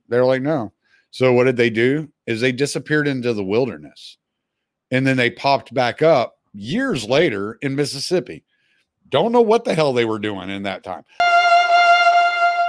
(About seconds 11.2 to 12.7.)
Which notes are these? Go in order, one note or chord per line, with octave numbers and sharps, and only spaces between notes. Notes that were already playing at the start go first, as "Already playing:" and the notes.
Already playing: F5
F5
F5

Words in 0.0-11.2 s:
They're like, no. So what did they do? Is they disappeared into the wilderness, and then they popped back up years later in Mississippi. Don't know what the hell they were doing in that time.